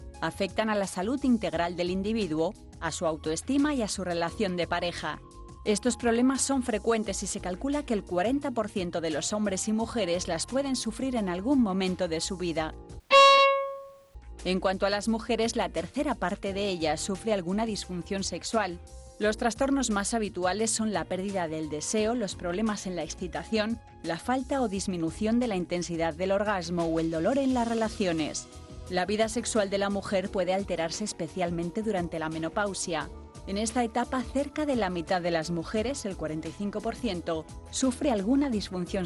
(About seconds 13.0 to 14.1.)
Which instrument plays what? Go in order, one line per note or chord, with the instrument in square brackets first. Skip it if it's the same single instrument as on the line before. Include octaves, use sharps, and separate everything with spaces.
[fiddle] C#5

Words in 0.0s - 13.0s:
afectan a la salud integral del individuo, a su autoestima y a su relación de pareja. Estos problemas son frecuentes y se calcula que el 40% de los hombres y mujeres las pueden sufrir en algún momento de su vida.